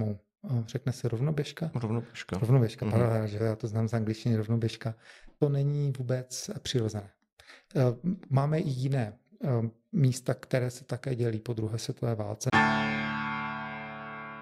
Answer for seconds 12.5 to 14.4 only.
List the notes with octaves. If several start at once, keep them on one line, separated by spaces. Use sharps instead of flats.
D2 A2 G5 A5 A6